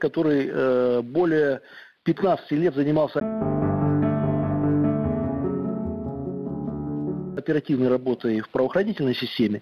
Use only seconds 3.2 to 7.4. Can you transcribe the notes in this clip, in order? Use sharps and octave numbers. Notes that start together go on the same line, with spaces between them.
A3
G1
G2
D3
A3
G1
G2
D3
A3
E2
C#3
F#3
A3
E2
C#3
F#3
D2
D2
D3
F#3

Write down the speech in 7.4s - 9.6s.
оперативной работой в правоохранительной системе.